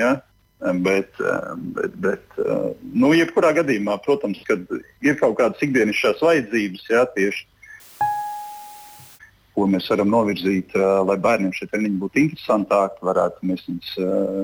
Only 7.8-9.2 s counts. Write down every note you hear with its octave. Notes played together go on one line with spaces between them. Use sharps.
G#5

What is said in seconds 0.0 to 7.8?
Ja? Bet, bet, bet nu, jebkurā gadījumā, protams, ir kaut kādas ikdienišķās vajadzības, jā, tieši,